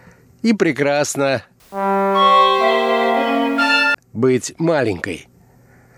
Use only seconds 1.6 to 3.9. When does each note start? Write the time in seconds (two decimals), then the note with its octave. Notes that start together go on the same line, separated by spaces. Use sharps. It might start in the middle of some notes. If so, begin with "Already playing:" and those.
1.74 G3
2.14 G4 C5 C#6
2.60 A#3 E5
3.15 C#4
3.58 D5 A5 F6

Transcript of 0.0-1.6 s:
и прекрасно